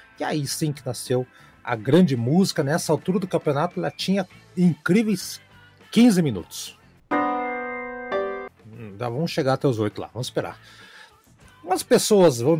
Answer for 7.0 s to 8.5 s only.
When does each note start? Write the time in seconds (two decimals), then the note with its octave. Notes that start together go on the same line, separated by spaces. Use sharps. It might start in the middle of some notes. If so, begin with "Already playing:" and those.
7.11 B3 D4 C5 A#5
8.11 G4 D5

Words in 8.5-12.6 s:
Hum, vamos chegar até os 8 lá, vamos esperar umas pessoas, vamos